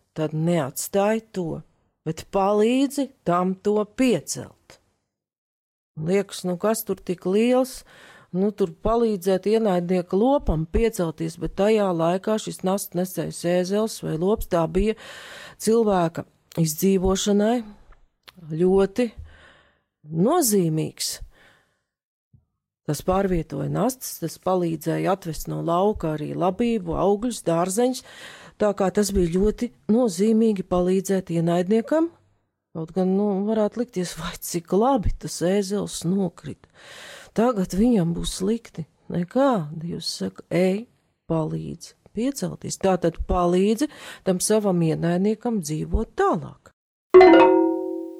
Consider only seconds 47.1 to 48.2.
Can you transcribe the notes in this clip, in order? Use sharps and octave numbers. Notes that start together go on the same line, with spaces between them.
F#4
F#5
E4
C5
A#5